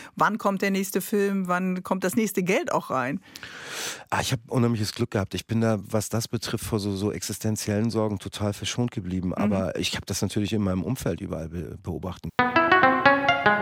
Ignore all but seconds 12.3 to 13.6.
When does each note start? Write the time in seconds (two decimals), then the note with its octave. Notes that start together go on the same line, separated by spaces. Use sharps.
12.39 B3
12.56 E4
12.72 F#4
12.83 C4
13.06 C#4
13.29 F5
13.46 G#3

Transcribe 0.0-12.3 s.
Wann kommt der nächste Film? Wann kommt das nächste Geld auch rein? Ah, ich habe unheimliches Glück gehabt. Ich bin da, was das betrifft, vor so, so existenziellen Sorgen total verschont geblieben. Aber mhm. ich habe das natürlich in meinem Umfeld überall beobachten